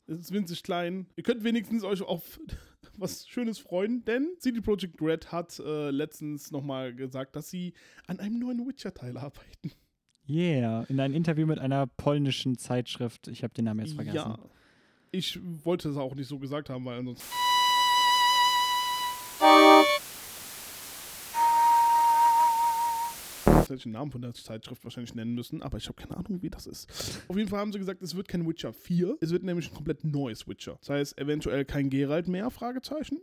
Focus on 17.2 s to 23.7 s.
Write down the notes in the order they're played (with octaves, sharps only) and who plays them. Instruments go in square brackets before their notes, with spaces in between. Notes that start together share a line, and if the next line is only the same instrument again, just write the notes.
[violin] B5
[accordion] D#4 G4 [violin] D5 C#6
[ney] A#5
[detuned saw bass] D#1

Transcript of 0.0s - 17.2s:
Es ist winzig klein. Ihr könnt wenigstens euch auf was Schönes freuen, denn CD Projekt Red hat äh, letztens nochmal gesagt, dass sie an einem neuen Witcher-Teil arbeiten. Yeah, in einem Interview mit einer polnischen Zeitschrift. Ich habe den Namen jetzt vergessen. Ja. Ich wollte es auch nicht so gesagt haben, weil sonst